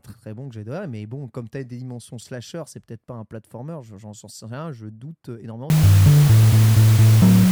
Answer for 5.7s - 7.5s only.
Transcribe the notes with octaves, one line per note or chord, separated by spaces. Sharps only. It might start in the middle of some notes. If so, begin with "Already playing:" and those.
Already playing: D#3
G2
D3
A2
A2
A2
A2
A2 F#3